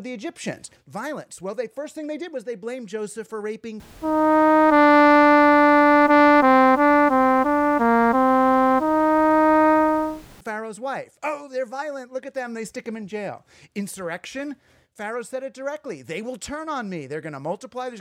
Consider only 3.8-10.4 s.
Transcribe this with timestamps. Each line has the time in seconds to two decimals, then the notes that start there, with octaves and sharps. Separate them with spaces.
4.04 D#4
4.72 D4
6.08 D4
6.42 C4
6.77 D4
7.10 C4
7.45 D4
7.79 A#3
8.13 C4
8.81 D#4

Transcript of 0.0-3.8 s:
the Egyptians, violence. Well, the first thing they did was they blamed Joseph for raping